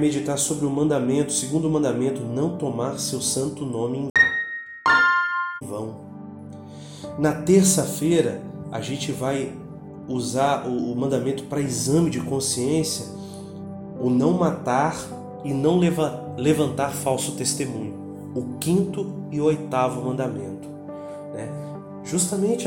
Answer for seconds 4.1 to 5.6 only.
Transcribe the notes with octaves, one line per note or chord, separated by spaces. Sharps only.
A#6
C6 F6 A6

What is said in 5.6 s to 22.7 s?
vão. Na terça-feira a gente vai usar o, mandamento para exame de consciência, o não matar e não leva, levantar falso testemunho. O quinto e oitavo mandamento. Né? Justamente